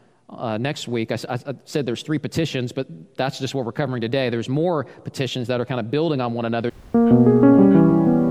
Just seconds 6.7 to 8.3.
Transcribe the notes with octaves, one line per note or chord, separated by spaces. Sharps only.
A#3
B2
G#4
C#4
G3
E3
E3
B3